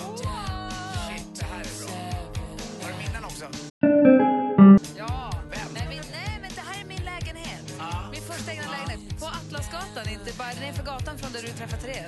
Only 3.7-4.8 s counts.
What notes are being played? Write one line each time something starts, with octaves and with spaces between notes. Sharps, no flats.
D4
C4
G#4
G3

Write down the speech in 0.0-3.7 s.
Wow. Shit, det här är bra. Har du minnen också?